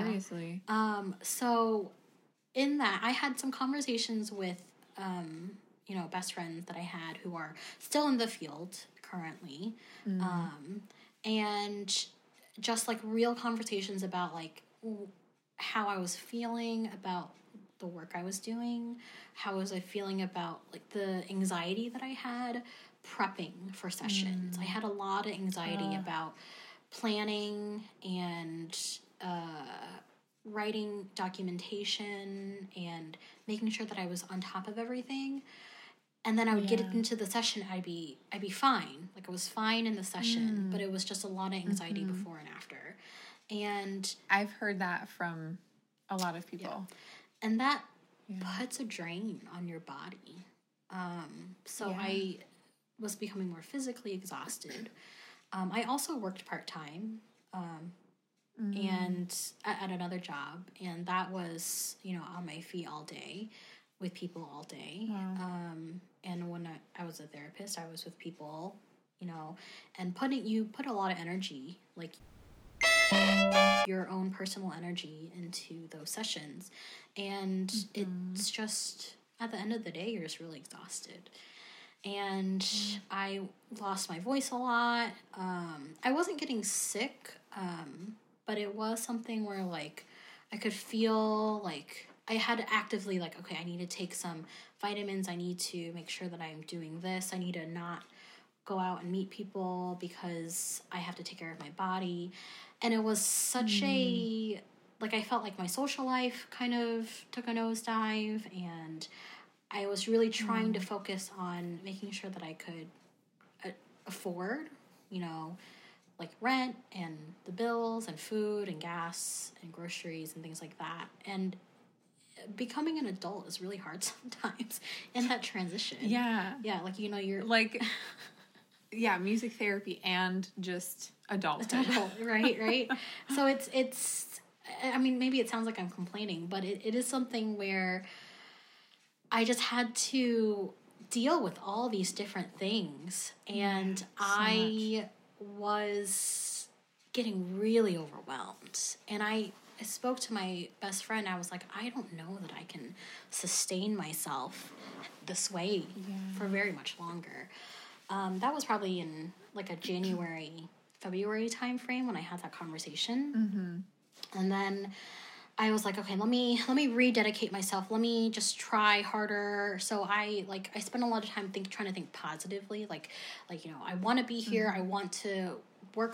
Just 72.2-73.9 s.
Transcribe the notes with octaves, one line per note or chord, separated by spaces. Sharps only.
E5 A6 C7
G3 E5
D5 F5 G#5